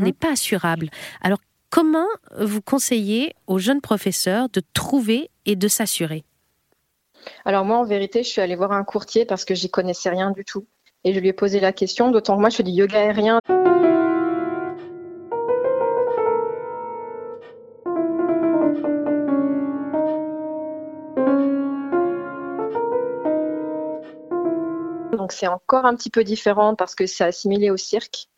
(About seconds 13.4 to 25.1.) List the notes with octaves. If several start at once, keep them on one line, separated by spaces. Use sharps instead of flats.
F#4
F4
E4
A#4
B4
C5
A#4
B4
A#4
A4
A#4
F4
E4
F4
E4
E4
D#4
D4
D4
D4
C#4
D#4
C4
C#4
F4
A4
A#4
B4
D#4
F4
E4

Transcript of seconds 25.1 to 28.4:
donc c'est encore un petit peu différent parce que c'est assimilé au cirque.